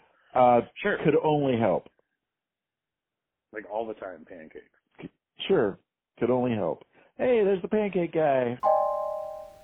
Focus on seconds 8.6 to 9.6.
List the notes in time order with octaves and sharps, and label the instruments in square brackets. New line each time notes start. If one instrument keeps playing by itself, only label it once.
[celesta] D5 D#5 G5 G#5 C6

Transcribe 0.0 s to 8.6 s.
Uh, Sure. Could only help. Like all the time, pancakes. Sure. Could only help. Hey, there's the pancake guy.